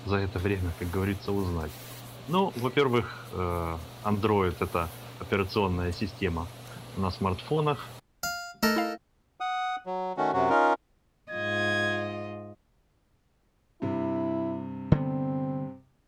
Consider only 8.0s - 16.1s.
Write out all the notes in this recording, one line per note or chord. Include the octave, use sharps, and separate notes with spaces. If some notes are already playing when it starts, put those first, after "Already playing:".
F5
A3 D#4 A4 A#4
E4 F5
F#5 D#6
F#3
D#3 A3 C#4 F#4
F#2 C3 F#3 F#4
C#4 D#4 F4 A#4
G#2 F4 D#5 G#6
G2 C3 E4
D3 B3 C4